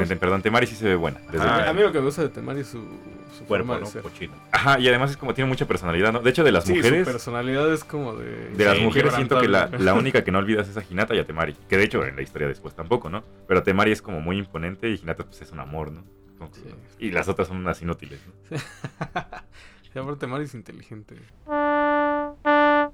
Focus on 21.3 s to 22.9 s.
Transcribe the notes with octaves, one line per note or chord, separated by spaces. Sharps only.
D4
D4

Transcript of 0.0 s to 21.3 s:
Tenten, perdón, Temari sí se ve buena. desde Ah, el- a mí lo que me gusta de Temari es su, su cuerpo, forma ¿no? Cochino. Ajá, y además es como tiene mucha personalidad, ¿no? De hecho, de las Sí, mujeres, su personalidad es como de... de las Sí, mujeres siento que la, la única que no olvidas es a Hinata y a Temari. Que de hecho en la historia después tampoco, ¿no? Pero Temari es como muy imponente y Hinata pues es un amor, ¿no? Sí. Y las otras son unas inútiles. ¿no? Y aparte Mari es inteligente.